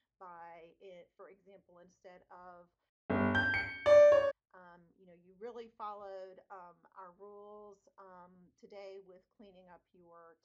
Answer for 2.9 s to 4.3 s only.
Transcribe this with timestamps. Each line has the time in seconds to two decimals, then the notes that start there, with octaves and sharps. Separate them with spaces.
3.10 G1
3.35 G6
3.54 C#7
3.86 D5
4.12 C#5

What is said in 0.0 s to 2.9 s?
by it. For example, instead of